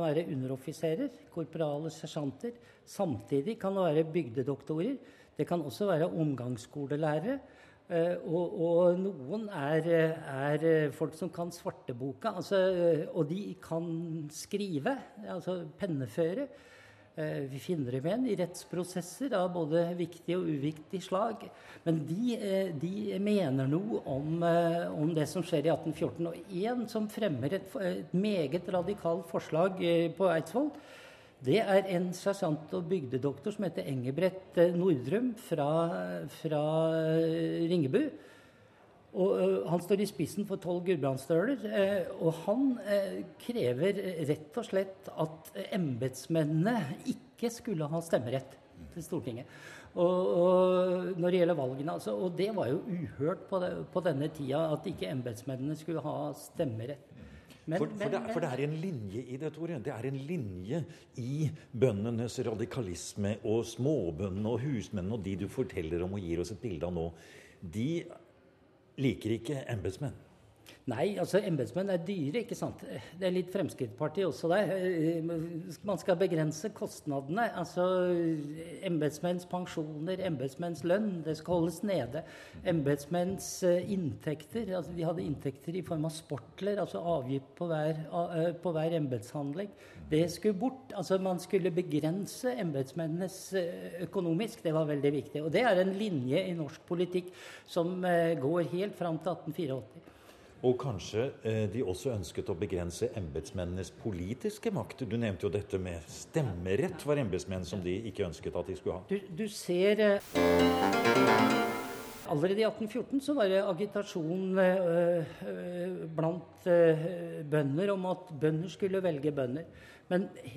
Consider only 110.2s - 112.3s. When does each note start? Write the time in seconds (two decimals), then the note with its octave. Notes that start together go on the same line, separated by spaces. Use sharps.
110.35 F2 D4
110.59 C4
110.81 G2
110.93 A#3
111.04 A#2 A#3
111.15 C3 G3
111.27 A2 A#3
111.38 C4
111.50 A#3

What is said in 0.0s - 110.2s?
være underoffiserer, korporale sersjanter. Samtidig kan det være bygdedoktorer. Det kan også være omgangsskolelærere. Eh, og, og, noen er, er, folk som kan svarteboka, altså, og de kan skrive, altså penneføre. Eh, vi finner dem igjen i rettsprosesser av både viktig og uviktig slag. Men de, eh, de mener noe om, eh, om, det som skjer i 1814. Og én som fremmer et, et meget radikalt forslag på Eidsvoll, Det er en sersjant og bygdedoktor som heter Engebrett Nordrum fra, fra Ringebu. Og uh, Han står i spissen for tolv gudbrandsdøler. Uh, og han uh, krever rett og slett at embetsmennene ikke skulle ha stemmerett til Stortinget. Og, og når det gjelder valgene, altså, og det var jo uhørt på, det, på denne tida at ikke embetsmennene skulle ha stemmerett. Men, for, for, det, for, det, er en linje i det, Tore. Det er en linje i bøndenes radikalisme og småbøndene og husmennene og de du forteller om og gir oss et bilde av nå. De liker ikke embetsmenn. Nei, altså embetsmenn er dyre, ikke sant. Det er litt Fremskrittspartiet også der. Man skal begrense kostnadene. Altså embetsmenns pensjoner, embetsmenns lønn, det skal holdes nede. Embetsmenns eh, inntekter, altså de hadde inntekter i form av sportler, altså avgift på hver, eh, på hver embetshandling. Det skulle bort. Altså man skulle begrense embetsmennenes eh, økonomisk. Det var veldig viktig. Og det er en linje i norsk politikk som går helt fram til 1884. Og kanskje eh, de også ønsket å begrense embetsmennenes politiske makt. Du nevnte jo dette med stemmerett for embetsmenn, som de ikke ønsket at de skulle ha. Du, du ser eh,